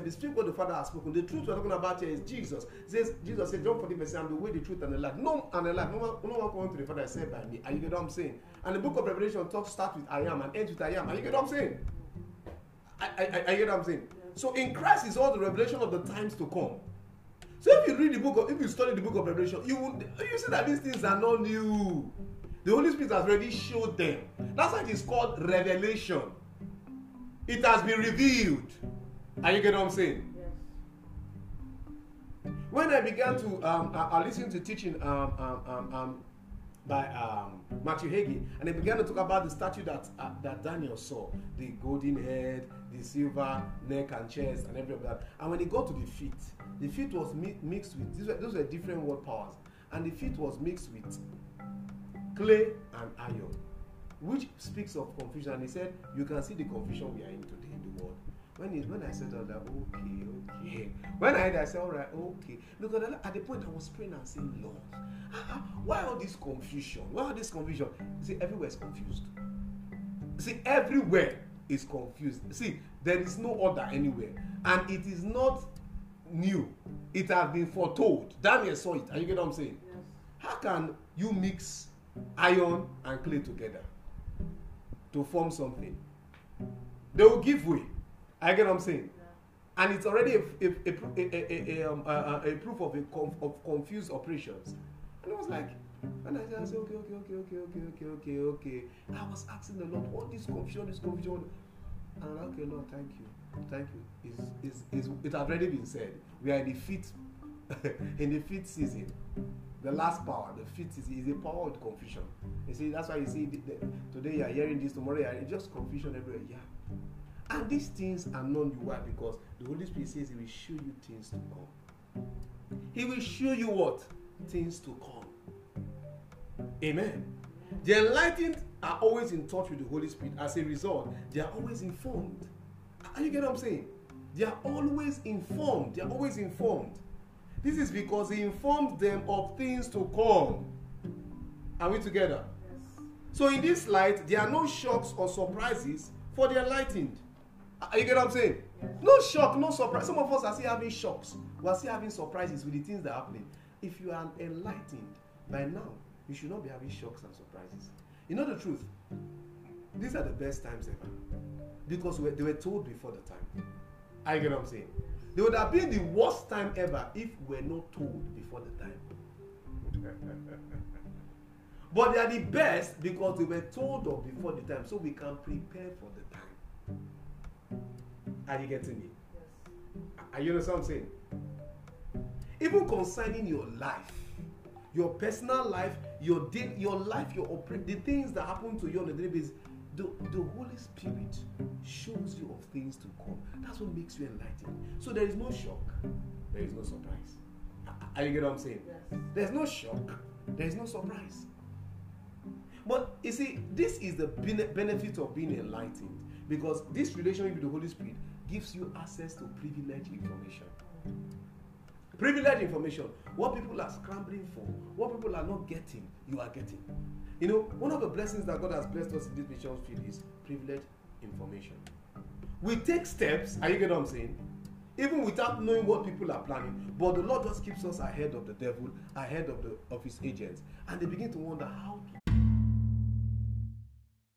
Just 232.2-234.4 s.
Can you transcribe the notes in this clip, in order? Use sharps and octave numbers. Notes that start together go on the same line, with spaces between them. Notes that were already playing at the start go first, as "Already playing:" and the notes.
C#2 A2